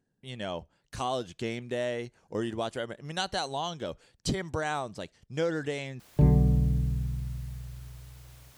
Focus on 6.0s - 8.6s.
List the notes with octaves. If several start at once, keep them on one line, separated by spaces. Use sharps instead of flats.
B1 D3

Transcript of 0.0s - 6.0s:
you know, college game day or you'd watch I mean not that long ago. Tim Brown's like Notre Dame